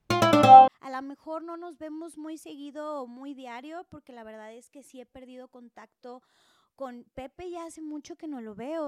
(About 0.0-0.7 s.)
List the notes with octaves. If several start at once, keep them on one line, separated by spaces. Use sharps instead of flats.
F4
E4
D4
C4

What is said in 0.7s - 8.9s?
A lo mejor no nos vemos muy seguido o muy diario, porque la verdad es que sí he perdido contacto con Pepe ya hace mucho que no lo veo.